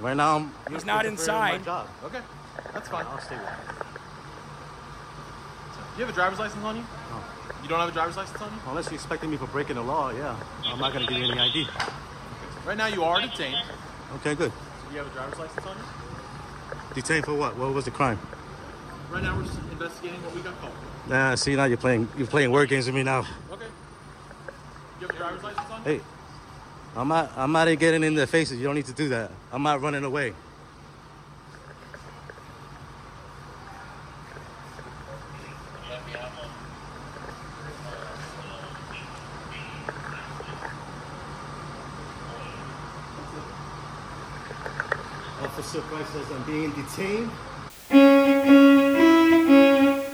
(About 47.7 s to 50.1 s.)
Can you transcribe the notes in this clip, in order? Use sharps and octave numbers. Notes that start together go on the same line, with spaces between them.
C#4
C#4
E4
C#4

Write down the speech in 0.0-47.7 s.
Right now, I'm. He's not interfering with my inside. job. Okay. That's fine. I'll stay with You have a driver's license on you? You don't have a driver's license on you? Unless you're expecting me for breaking the law, yeah. I'm not going to give you any ID. Right now you are detained. Okay, good. Do you have a driver's license on you? Detained for what? What was the crime? Right now we're just investigating what we got called. Nah, see now you're playing you're playing word games with me now. Okay. You have a driver's license on you? Hey, I'm not I'm not getting in their faces. You don't need to do that. I'm not running away. Price says I'm being detained